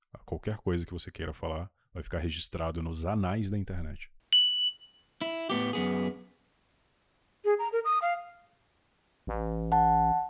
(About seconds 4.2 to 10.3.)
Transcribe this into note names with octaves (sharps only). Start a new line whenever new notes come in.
F#7
E4
A2 B3 G4
F#2 B3 G#4
G#4
A#5
A#4
D#6
F5
A1
F#5 A5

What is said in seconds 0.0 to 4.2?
Qualquer coisa que você queira falar vai ficar registrado nos anais da internet.